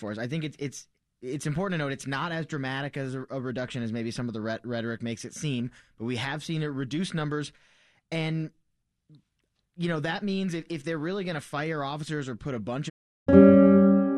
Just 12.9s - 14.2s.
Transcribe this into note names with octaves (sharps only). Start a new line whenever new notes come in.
G3 C#4